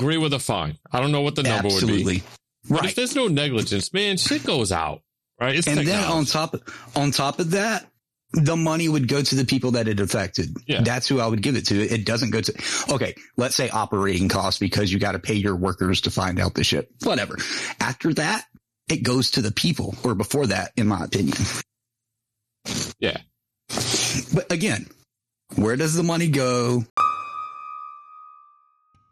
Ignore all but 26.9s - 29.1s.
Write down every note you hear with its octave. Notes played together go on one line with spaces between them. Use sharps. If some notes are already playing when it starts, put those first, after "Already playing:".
D6 D#6